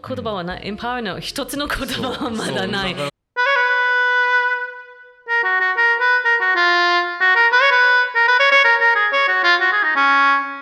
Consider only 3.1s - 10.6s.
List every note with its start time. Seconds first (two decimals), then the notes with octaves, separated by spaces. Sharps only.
3.37 B4
3.46 C#5
3.56 B4
5.28 A#4
5.44 F#4
5.60 F#4
5.77 A#4
6.00 B4
6.24 A#4
6.40 F#4
6.56 F4
7.20 F#4
7.35 A#4
7.52 B4
7.61 C#5
7.71 B4
8.15 A#4
8.28 B4
8.39 C#5
8.52 C#5
8.64 A#4
8.80 A#4
8.95 G#4
9.12 C#5
9.28 F#4
9.44 F4
9.60 F#4
9.72 G#4
9.83 D#4
9.95 C#4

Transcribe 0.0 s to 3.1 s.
言葉はな、エンパワーの一つの言葉はまだない。